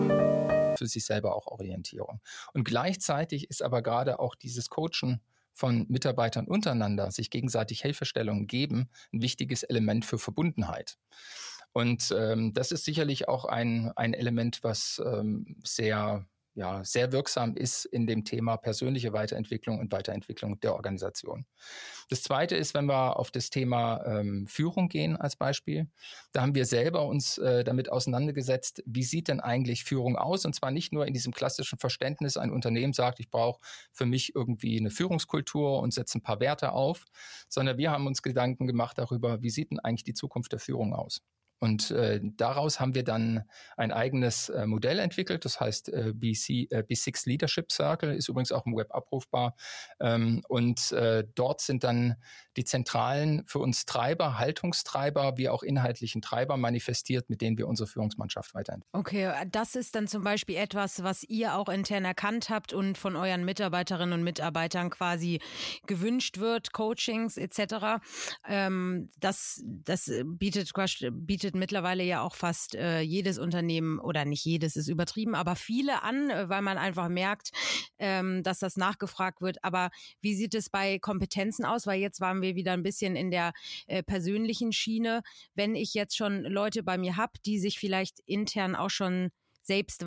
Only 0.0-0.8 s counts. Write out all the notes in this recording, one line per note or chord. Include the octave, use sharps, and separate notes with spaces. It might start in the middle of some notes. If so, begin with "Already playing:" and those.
Already playing: D3 G3 A#3
D5
D#5
D#5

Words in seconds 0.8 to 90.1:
für sich selber auch Orientierung. Und gleichzeitig ist aber gerade auch dieses Coachen von Mitarbeitern untereinander, sich gegenseitig Hilfestellungen geben, ein wichtiges Element für Verbundenheit. Und ähm, das ist sicherlich auch ein, ein Element, was ähm, sehr ja, sehr wirksam ist in dem Thema persönliche Weiterentwicklung und Weiterentwicklung der Organisation. Das Zweite ist, wenn wir auf das Thema ähm, Führung gehen als Beispiel, da haben wir selber uns äh, damit auseinandergesetzt, wie sieht denn eigentlich Führung aus? Und zwar nicht nur in diesem klassischen Verständnis, ein Unternehmen sagt, ich brauche für mich irgendwie eine Führungskultur und setze ein paar Werte auf, sondern wir haben uns Gedanken gemacht darüber, wie sieht denn eigentlich die Zukunft der Führung aus? Und äh, daraus haben wir dann ein eigenes äh, Modell entwickelt, das heißt äh, BC, äh, B6 Leadership Circle, ist übrigens auch im Web abrufbar. Ähm, und äh, dort sind dann die zentralen für uns Treiber, Haltungstreiber, wie auch inhaltlichen Treiber manifestiert, mit denen wir unsere Führungsmannschaft weiterentwickeln. Okay, das ist dann zum Beispiel etwas, was ihr auch intern erkannt habt und von euren Mitarbeiterinnen und Mitarbeitern quasi gewünscht wird, Coachings etc. Ähm, das, das bietet, bietet bietet mittlerweile ja auch fast äh, jedes Unternehmen oder nicht jedes ist übertrieben, aber viele an, äh, weil man einfach merkt, ähm, dass das nachgefragt wird. Aber wie sieht es bei Kompetenzen aus? Weil jetzt waren wir wieder ein bisschen in der äh, persönlichen Schiene. Wenn ich jetzt schon Leute bei mir habe, die sich vielleicht intern auch schon selbst